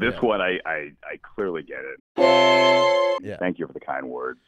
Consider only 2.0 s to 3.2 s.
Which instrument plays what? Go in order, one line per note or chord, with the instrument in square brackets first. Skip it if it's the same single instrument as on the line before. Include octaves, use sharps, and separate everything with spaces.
[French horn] C3 [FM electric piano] F4 C5 [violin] A4 C6 [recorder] C#5